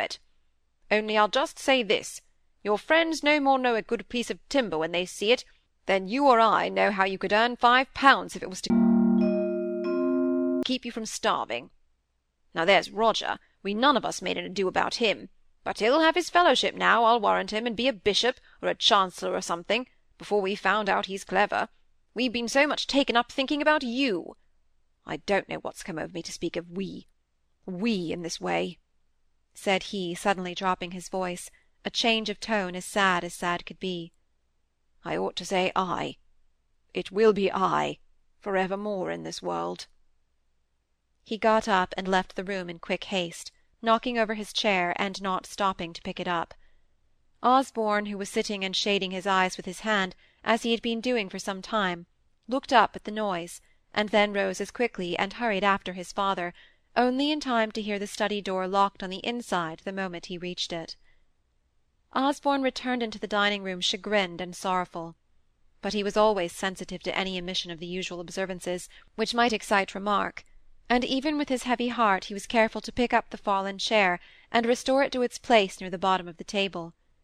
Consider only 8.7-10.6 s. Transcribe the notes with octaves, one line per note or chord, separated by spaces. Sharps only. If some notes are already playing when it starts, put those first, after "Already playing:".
Already playing: G3 A#3 F4
F4 D#5
C4 F4 D#5